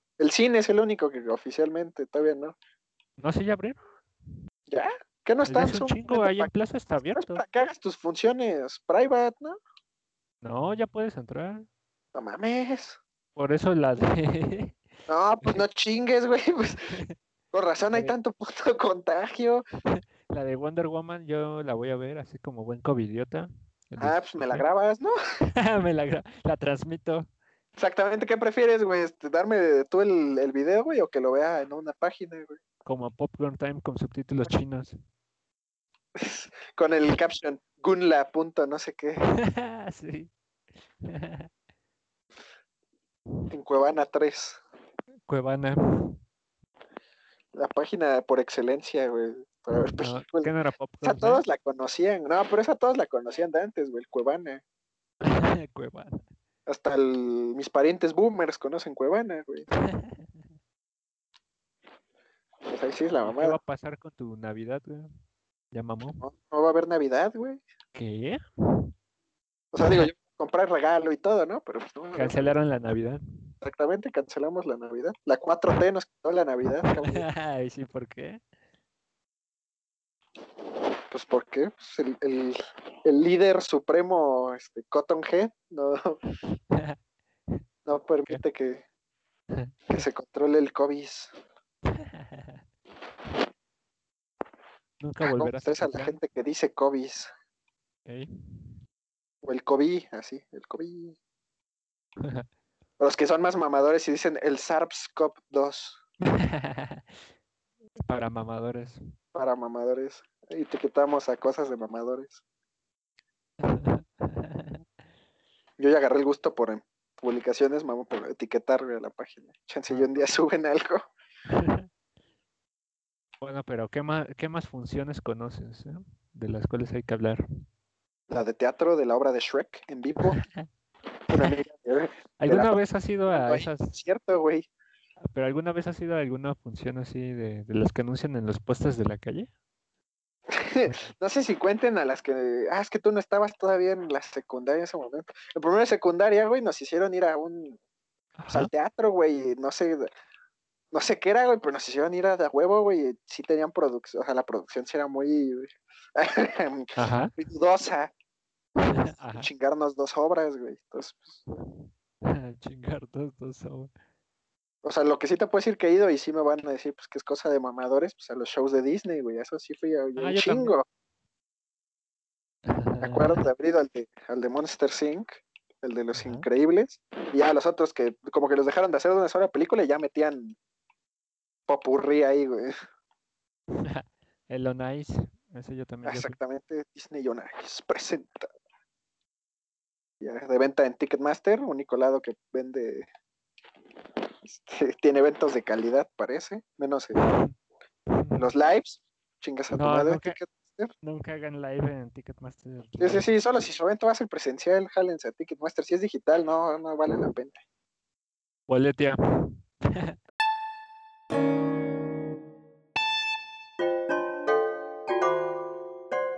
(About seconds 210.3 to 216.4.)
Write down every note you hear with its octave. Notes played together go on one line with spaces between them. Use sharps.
A5
D2 D#3 C#4
A5
F4 C5 D#5 G5
D4 F4 C#5 D#5 A5 C6
A4 C#5 D#5 F5 G5 C6
F4 F#4 D5 G5 A5
C5 E5 F#5 B5 C6 D6
C5 D5 F#5 C6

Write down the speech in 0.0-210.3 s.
El cine es el único que oficialmente todavía no. No sé, ya abrieron. ¿Ya? ¿Qué no Desde están? hace un chingo ahí en Plaza está abierto. para que hagas tus funciones private, ¿no? No, ya puedes entrar. No mames. Por eso la de... No, pues no chingues, güey. Pues, con razón hay Sí. tanto puto contagio. La de Wonder Woman yo la voy a ver así como buen covidiota. Ah, pues me la 17. grabas, ¿no? me la, gra- la transmito Exactamente, ¿qué prefieres, güey? Este, ¿Darme tú el, el video, güey, o que lo vea en una página, güey? como Popcorn Time con subtítulos chinos. Con el caption, Gunla, punto, no sé qué, sí. en Cuevana 3. Cuevana. La página por excelencia, güey. Para ver No, películas. ¿Qué no era Esa Popcorn todos la conocían, no, pero esa todos la conocían de antes, güey, el Cuevana. Cuevana. Hasta el- mis parientes boomers conocen Cuevana, güey. Pues ahí sí es la ¿Qué va mamada. a pasar con tu Navidad, güey? Ya mamó. No, no va a haber Navidad, güey. ¿Qué? O sea, digo, yo comprar regalo y todo, ¿no? Pero pues no, no, Cancelaron la Navidad. exactamente cancelamos la Navidad. La 4T nos quitó la Navidad. Ay, sí, ¿por qué? Pues ¿por qué? Pues el, el, el líder supremo, este, Cotton Head, no, no permite que, que se controle el COVID. Nunca Ah, ¿Cómo volverás a la tocar, gente que dice COVID? ¿ok? O el COVID, así, el COVID. Los que son más mamadores y dicen el SARS-CoV-2 Para mamadores. para mamadores. Etiquetamos a cosas de mamadores. Yo ya agarré el gusto por en publicaciones, mamá, por etiquetar güey, a la página. Chance yo un día suben algo. Bueno, pero ¿qué más, qué más funciones conoces eh? de las cuales hay que hablar? La de teatro de la obra de Shrek en vivo. Una amiga de- ¿Alguna la- vez has ido a Ay, esas, cierto, güey. pero alguna vez has ido a alguna función así de, de las que anuncian en los puestos de la calle? No sé si cuenten a las que. Ah, es que tú no estabas todavía en la secundaria en ese momento. En primero de secundaria, güey, nos hicieron ir a un. pues, al teatro, güey. No sé. No sé qué era, güey, pero nos hicieron ir a de huevo, güey. Sí tenían producción. O sea, la producción sí era muy. Muy dudosa. Ajá. Chingarnos dos obras, güey. Entonces, pues, Chingar dos, dos sobres. O sea, lo que sí te puedo decir que he ido y sí me van a decir pues que es cosa de mamadores, pues a los shows de Disney, güey. Eso sí fui a un Ah, chingo. ¿Te acuerdas de haber ido al de, al de Monster Inc., el de los increíbles? Y ya los otros que como que los dejaron de hacer una sola película y ya metían popurrí ahí, güey. El On Ice, ese yo también. Exactamente, Disney on Ice presenta. De venta en Ticketmaster, único lado que vende, este, tiene eventos de calidad, parece, menos en los lives. Chingas a tu No, madre, nunca- Ticketmaster. Nunca hagan live en Ticketmaster. Sí, sí, sí, solo si su evento va a ser presencial, jálense a Ticketmaster. Si es digital, no, no vale la pena. Boletia.